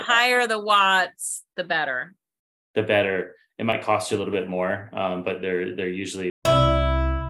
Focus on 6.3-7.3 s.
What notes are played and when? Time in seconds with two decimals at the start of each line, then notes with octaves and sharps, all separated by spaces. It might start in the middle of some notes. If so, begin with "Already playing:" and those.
6.45 C2 E4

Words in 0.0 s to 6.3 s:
higher the watts the better the better it might cost you a little bit more, um, but they're they're usually